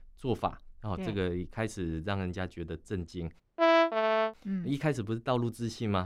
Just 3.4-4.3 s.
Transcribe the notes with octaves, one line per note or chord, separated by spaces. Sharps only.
E4
A3